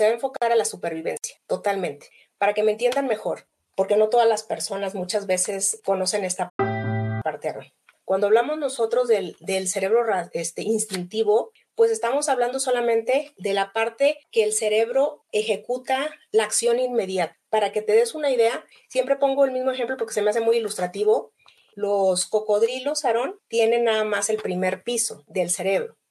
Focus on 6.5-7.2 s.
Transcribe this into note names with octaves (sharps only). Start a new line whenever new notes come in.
A2 G4
A2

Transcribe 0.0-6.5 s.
va a enfocar a la supervivencia, totalmente. Para que me entiendan mejor, porque no todas las personas muchas veces conocen esta